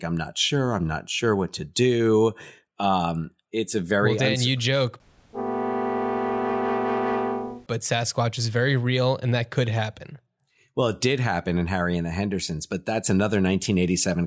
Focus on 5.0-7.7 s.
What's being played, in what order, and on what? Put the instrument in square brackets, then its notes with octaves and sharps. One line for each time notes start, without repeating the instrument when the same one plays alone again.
[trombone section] A#2 A3 B3 G4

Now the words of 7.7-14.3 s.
but Sasquatch is very real, and that could happen. well, it did happen in Harry and the Hendersons, but that's another 1987